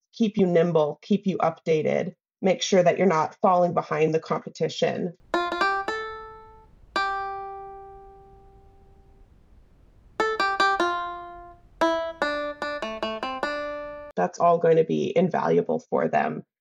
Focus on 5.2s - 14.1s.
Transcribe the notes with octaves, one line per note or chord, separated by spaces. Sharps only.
F4
F4
G4
A4
G4
A4
G4
G4
F4
E4
D4
D4
A3
A3
C4
D4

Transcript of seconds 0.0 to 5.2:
keep you nimble, keep you updated, make sure that you're not falling behind the competition.